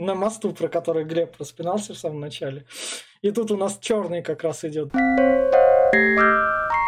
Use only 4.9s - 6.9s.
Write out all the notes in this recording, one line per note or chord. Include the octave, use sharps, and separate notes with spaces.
C4 F5 B6
C5 C#5
C5 C#5 D#5 F5 F#5
A3 G4 G#6 A#6 C7
D#5 D6 E6 F6 G6
A#5 C#6 C7